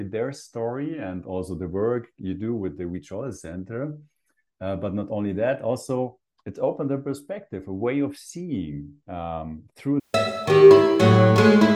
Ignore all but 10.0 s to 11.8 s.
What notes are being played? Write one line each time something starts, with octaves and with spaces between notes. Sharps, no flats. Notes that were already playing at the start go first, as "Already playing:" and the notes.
E5
D#3 G4
E4
A2 F#3
G#3 A3
E4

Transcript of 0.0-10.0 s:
their story, and also the work you do with the Huichol Center. Uh, but not only that, also it opened a perspective, a way of seeing um, through